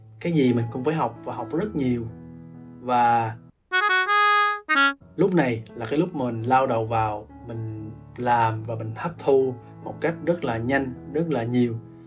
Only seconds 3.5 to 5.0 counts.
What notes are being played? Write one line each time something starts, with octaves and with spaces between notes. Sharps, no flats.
F#4
G#4
F#4
G#4
D#4
C#4